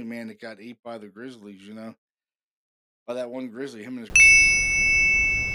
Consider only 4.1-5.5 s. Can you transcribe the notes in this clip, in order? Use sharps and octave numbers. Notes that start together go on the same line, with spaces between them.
C#7 E7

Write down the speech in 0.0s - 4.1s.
man that got ate by the grizzlies, you know? By that one grizzly, him and his